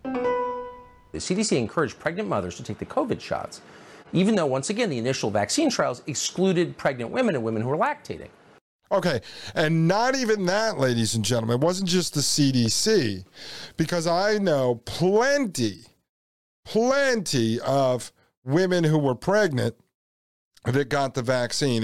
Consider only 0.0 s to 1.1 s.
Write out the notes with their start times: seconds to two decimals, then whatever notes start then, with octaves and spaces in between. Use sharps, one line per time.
0.05 C4
0.14 B3
0.24 B4